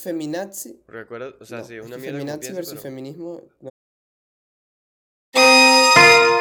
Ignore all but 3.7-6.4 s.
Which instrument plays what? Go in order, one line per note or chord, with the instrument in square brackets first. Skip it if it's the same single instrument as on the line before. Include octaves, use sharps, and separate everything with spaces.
[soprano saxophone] C4 [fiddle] A#5 D#6
[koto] F4 [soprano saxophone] A#4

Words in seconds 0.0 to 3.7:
feminazi, acuérdate, o sea, no, sí, es una mierda feminazi pienso, versus pero, feminismo no